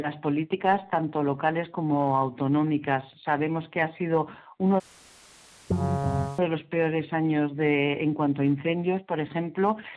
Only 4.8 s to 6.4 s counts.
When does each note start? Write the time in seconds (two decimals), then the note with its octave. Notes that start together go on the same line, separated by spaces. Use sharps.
5.70 F#2 C#3 F3 F#3
6.02 D#1 F#2 C3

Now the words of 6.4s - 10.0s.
de los peores años de, en cuanto a incendios, por ejemplo,